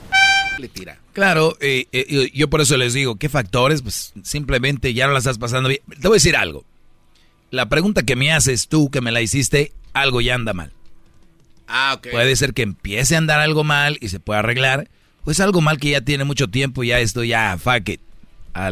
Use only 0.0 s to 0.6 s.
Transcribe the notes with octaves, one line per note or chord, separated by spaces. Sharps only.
G5